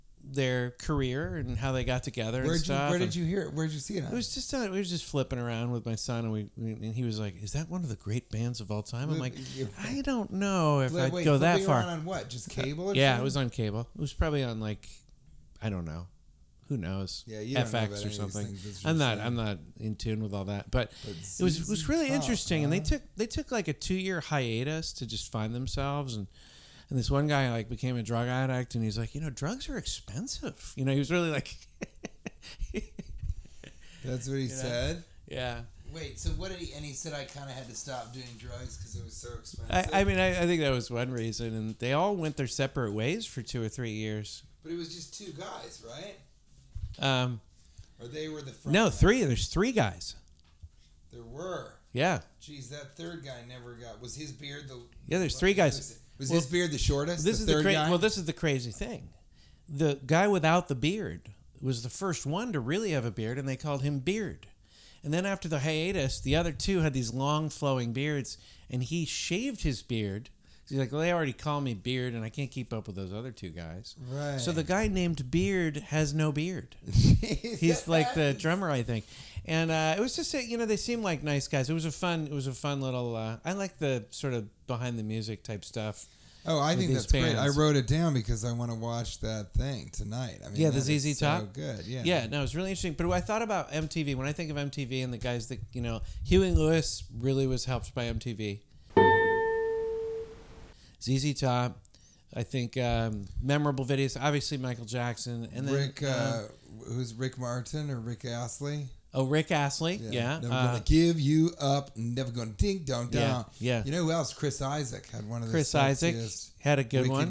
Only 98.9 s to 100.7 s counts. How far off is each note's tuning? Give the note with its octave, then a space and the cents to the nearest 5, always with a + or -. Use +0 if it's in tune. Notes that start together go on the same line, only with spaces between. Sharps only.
A4 +35